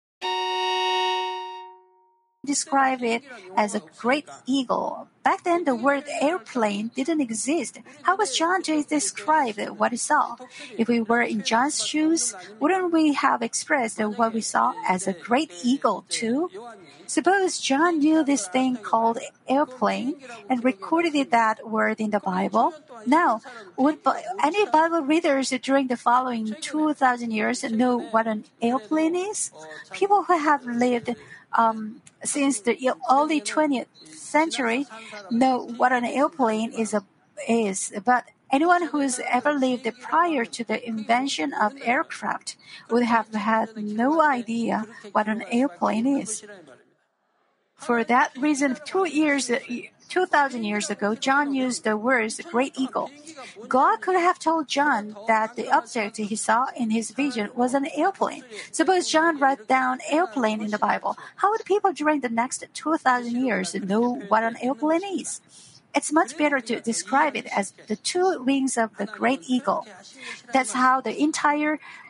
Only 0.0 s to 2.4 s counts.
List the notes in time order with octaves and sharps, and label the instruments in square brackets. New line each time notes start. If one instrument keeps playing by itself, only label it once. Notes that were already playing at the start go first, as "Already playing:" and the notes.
[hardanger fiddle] F#4 A#5